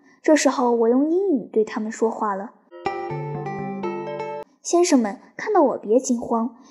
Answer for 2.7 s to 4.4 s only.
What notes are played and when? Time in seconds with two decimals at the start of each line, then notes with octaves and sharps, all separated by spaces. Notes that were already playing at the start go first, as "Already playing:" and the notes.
Already playing: F4 C5
2.86 F4 G4
3.10 D3 A4
3.35 G3
3.46 G4
3.59 D3
3.83 F4 A4
4.07 D5
4.20 A4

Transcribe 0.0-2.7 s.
这时候，我用英语对他们说话了